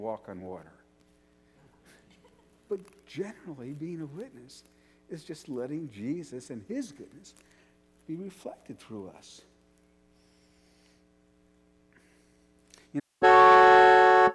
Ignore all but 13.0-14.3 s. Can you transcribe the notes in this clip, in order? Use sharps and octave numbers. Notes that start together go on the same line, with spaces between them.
F#4 A4 C#5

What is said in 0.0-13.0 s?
walk on water. But generally, being a witness is just letting Jesus and His goodness be reflected through us. You